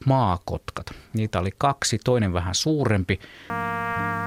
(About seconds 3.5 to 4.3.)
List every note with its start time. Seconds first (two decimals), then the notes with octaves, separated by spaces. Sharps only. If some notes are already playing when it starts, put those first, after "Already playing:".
Already playing: G#2 F3 A3 A#3 D4
3.96 G#2 F3 A3 D4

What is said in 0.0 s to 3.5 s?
maakotkat. Niitä oli kaksi, toinen vähän suurempi.